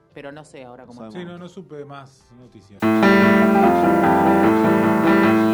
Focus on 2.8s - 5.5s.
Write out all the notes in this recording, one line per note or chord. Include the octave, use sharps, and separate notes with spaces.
A2
G3
A2
G3
G4
F2 F4
E3 G3
F2 G4
E3 G3
A2 A4
E3 G3
A2
E3 G3
A2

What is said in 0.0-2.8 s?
pero no sé ahora cómo. Sí, no, no supe más noticias.